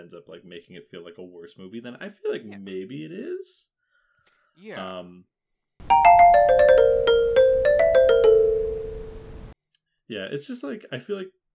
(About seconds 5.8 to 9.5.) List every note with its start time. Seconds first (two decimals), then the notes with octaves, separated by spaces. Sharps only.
5.90 G5 A#5
6.05 F5 A5
6.19 F5
6.34 D5
6.49 C5
6.59 D5
6.69 C5
6.78 A#4
7.07 A#4
7.36 C5
7.65 D5
7.79 E5
7.95 C5
8.09 A#4
8.24 A4